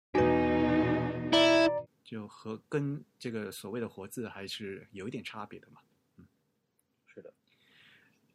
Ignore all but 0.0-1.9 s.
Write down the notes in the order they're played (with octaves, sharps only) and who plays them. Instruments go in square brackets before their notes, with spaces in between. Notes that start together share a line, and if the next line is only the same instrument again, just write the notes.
[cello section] E2 B2 D#4 [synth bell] F#4 B4 [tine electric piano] G#5
[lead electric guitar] E4 [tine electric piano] D5 A#5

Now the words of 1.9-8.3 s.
就和跟这个所谓的活字还是有一点差别的嘛。嗯是的，